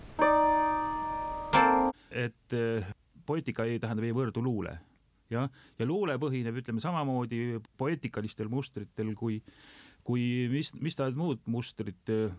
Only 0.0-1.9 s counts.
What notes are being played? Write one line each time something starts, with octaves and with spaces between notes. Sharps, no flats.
D#4 D5
A#3 C4 A4